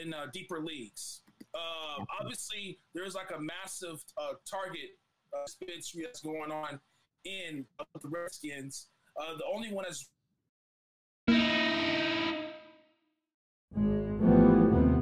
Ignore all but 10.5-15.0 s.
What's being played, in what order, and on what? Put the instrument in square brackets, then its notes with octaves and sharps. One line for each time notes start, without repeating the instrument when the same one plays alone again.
[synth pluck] A#3 [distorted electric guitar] D#4 E4
[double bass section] G#1 G#3
G#1 E3 F3 G3 A3 B3
D#2 C3 B3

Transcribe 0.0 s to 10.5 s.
in uh, deeper leagues. Um, obviously, there's like a massive uh, target uh, dispensary that's going on in uh, the Redskins. Uh, the only one that's